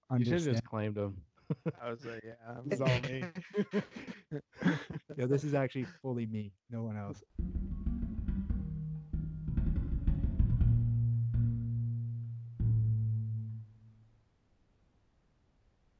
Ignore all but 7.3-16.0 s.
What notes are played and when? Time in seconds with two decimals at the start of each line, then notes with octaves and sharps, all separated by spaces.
7.39 F3
7.55 G3
7.71 A3
7.86 A#3
8.02 A3
8.18 G#3
8.28 G3
8.50 D#3
9.13 D#3
9.48 B2
9.57 C3
9.66 C#3
9.76 D3
9.92 C#3
10.07 C#3
10.23 C3
10.39 B2
10.50 B2
10.61 A#2
11.34 A#2
12.60 A2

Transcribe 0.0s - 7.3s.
You should just claimed them. I was like, yeah. This is all me. yeah, this is actually fully me, no one else.